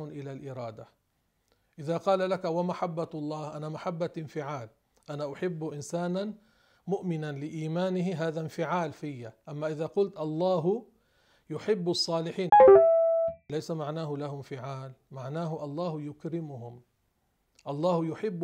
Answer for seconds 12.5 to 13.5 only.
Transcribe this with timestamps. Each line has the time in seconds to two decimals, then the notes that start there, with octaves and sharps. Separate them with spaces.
12.52 G#5
12.60 C5
12.68 G4
12.75 E5